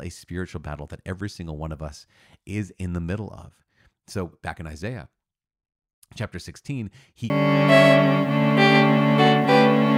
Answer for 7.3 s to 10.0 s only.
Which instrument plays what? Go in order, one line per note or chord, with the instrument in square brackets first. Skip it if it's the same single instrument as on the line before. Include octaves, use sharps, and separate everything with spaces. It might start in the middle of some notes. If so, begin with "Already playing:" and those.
Already playing: [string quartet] D3 G3 C#4
C#5 E5
D3 A3 C#4
G4
F#4 A4
D3 A3 C#4 G4 B4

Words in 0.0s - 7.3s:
a spiritual battle that every single one of us is in the middle of so back in Isaiah chapter 16 he